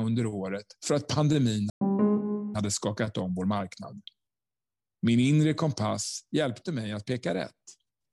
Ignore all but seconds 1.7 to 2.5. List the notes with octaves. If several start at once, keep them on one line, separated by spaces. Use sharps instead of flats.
G3
G#3
G#3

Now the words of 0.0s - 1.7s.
under året för att pandemin